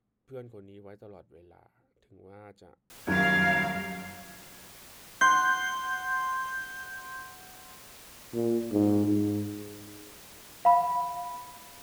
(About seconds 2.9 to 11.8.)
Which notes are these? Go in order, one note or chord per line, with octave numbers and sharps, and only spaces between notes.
D#1 F#2 F#3 A#4 F5 G#6
F#5 C6 G6
A#2
G#2
G#2
F5 B5